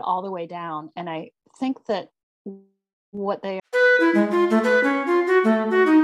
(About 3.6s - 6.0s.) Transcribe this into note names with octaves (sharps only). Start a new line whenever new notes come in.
B4
E4
G#3
F4
A3
B4
C#4
F4
F#4
A3
F#4
D#4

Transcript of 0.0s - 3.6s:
all the way down. And I think that what they